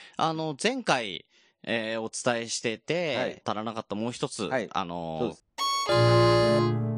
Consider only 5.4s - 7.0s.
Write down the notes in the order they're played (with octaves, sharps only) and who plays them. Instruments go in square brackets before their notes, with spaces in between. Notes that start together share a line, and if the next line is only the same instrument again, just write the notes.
[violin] C#6
[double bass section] A#1 [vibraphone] F4 C6 [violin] G#4 [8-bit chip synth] D5
[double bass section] A#2 D3 A3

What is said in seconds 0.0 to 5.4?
あの、前回、えーお伝えしてて、はい。足らなかったもう一つ、はい。あそうの、ですね。